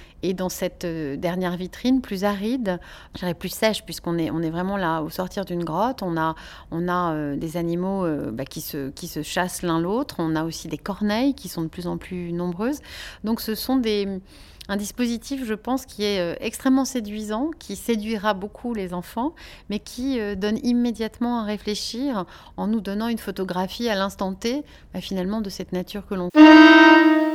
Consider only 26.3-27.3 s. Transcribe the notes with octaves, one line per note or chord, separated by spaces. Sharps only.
D#4 E4